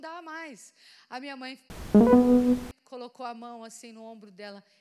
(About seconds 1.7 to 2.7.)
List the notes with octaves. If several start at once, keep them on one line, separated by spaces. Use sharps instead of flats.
G#3
A#3
B4
B3